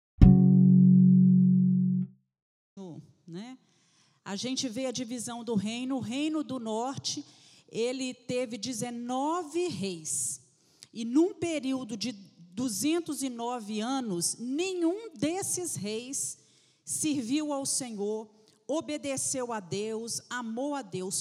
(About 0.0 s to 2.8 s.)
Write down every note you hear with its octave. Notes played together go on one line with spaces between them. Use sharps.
C#3 F#3